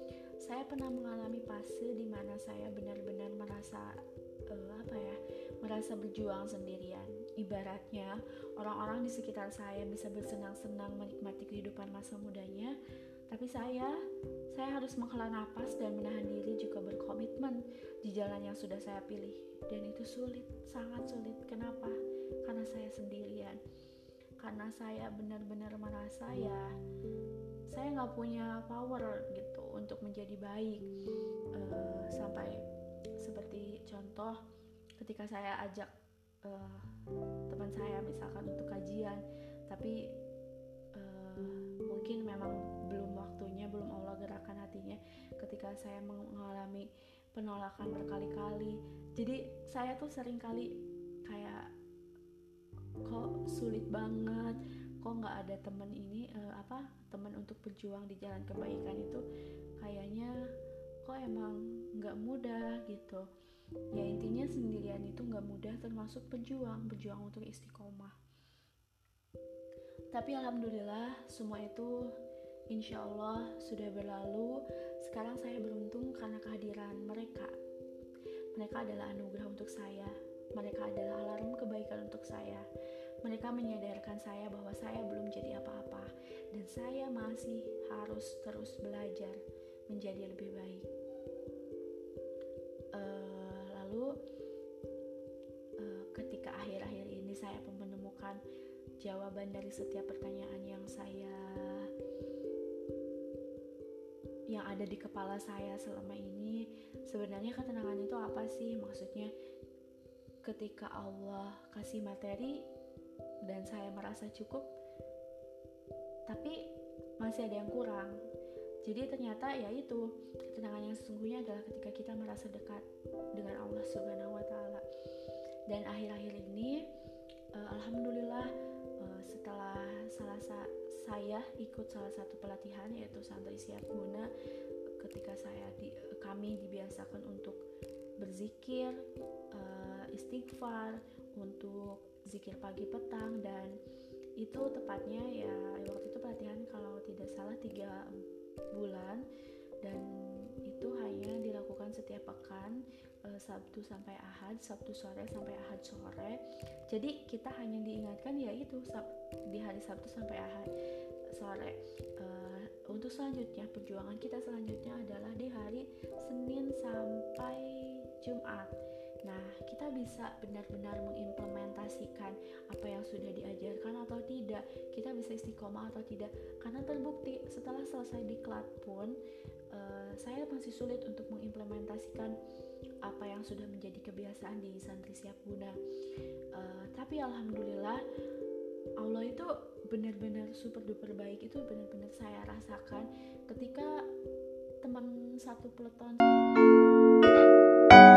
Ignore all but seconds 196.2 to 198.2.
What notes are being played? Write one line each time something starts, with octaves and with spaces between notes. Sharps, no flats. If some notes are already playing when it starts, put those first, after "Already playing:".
Already playing: A#3 C#4 F#4 F5
A#3 C#4 F4 A4
D#4 F#4 A#4 C#5 E5
G3 B3 D#4 G#4 C#5 F#5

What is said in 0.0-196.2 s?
Saya pernah mengalami fase di mana saya benar-benar merasa uh, apa ya merasa berjuang sendirian ibaratnya orang-orang di sekitar saya bisa bersenang-senang menikmati kehidupan masa mudanya tapi saya, saya harus menghela nafas dan menahan diri juga berkomitmen di jalan yang sudah saya pilih. Dan itu sulit, sangat sulit. Kenapa? Karena saya sendirian. karena saya benar-benar merasa ya saya nggak punya power gitu untuk menjadi baik uh, sampai seperti contoh ketika saya ajak uh, teman saya misalkan untuk kajian. Tapi uh, mungkin memang belum waktunya belum Allah gerakan hatinya ketika saya mengalami penolakan berkali-kali. Jadi saya tuh sering kali kayak kok sulit banget? Kok nggak ada temen ini uh, apa teman untuk berjuang di jalan kebaikan itu? Kayaknya kok emang nggak mudah? Gitu ya intinya sendirian itu nggak mudah termasuk berjuang berjuang untuk istiqomah. Tapi alhamdulillah semua itu insya Allah sudah berlalu. Sekarang saya beruntung karena kehadiran mereka. Mereka adalah anugerah untuk saya. Mereka adalah alarm kebaikan untuk saya. Mereka menyadarkan saya bahwa saya belum jadi apa-apa, dan saya masih harus terus belajar menjadi lebih baik. Jawaban dari setiap pertanyaan yang saya yang ada di kepala saya selama ini sebenarnya ketenangan itu apa sih maksudnya ketika Allah kasih materi dan saya merasa cukup tapi masih ada yang kurang jadi ternyata ya itu ketenangan yang sesungguhnya adalah ketika kita merasa dekat dengan Allah Subhanahu wa taala. Dan akhir-akhir ini uh, alhamdulillah salah sa saya ikut salah satu pelatihan yaitu santri siap guna ketika saya di kami dibiasakan untuk berzikir uh, istighfar untuk zikir pagi petang dan itu tepatnya ya waktu itu pelatihan kalau tidak salah tiga bulan dan itu hanya dilakukan setiap pekan uh, Sabtu sampai Ahad Sabtu sore sampai Ahad sore. Jadi kita hanya diingatkan ya itu sab di hari Sabtu sampai Ahad sore uh, untuk selanjutnya perjuangan kita selanjutnya adalah di hari Senin sampai Jumat Nah, kita bisa benar-benar mengimplementasikan apa yang sudah diajarkan atau tidak. Kita bisa istiqomah atau tidak. Karena terbukti setelah selesai diklat pun uh, saya masih sulit untuk mengimplementasikan apa yang sudah menjadi kebiasaan di santri siap guna. Uh, tapi alhamdulillah Allah itu benar-benar super duper baik itu benar-benar saya rasakan. Ketika teman satu peleton